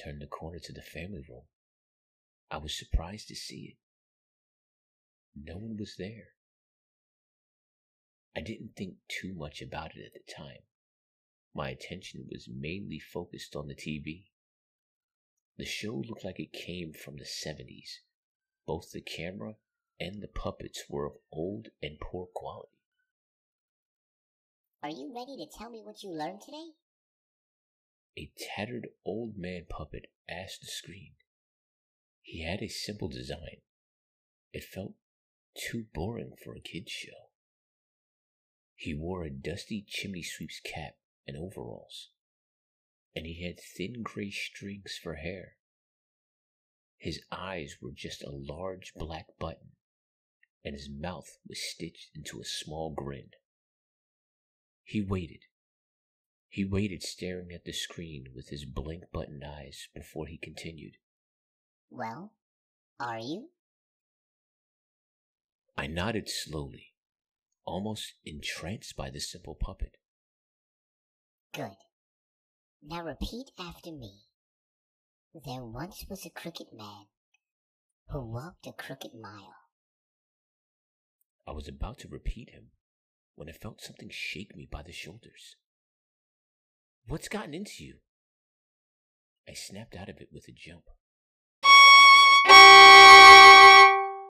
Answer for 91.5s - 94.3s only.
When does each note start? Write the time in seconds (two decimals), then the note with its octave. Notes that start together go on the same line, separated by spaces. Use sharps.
91.66 C#6
92.47 G4 C#6